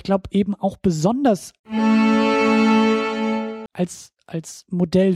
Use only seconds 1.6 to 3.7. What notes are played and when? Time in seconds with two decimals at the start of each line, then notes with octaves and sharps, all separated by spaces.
1.72 A3 C#4 A4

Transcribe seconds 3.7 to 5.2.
als, als Modell